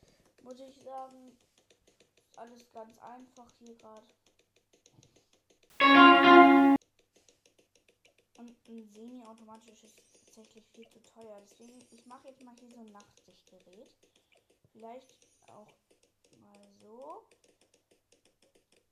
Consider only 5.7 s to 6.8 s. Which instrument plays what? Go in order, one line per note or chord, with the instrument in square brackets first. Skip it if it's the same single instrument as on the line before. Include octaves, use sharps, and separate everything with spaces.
[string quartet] C#4 [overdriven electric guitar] C#5
[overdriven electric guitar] F4
[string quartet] C#4
[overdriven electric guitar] F4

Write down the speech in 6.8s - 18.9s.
Und ein semi-automatisches ist tatsächlich viel zu teuer. Deswegen, ich mache jetzt mal hier so ein Nachtsichtgerät. Vielleicht auch mal so.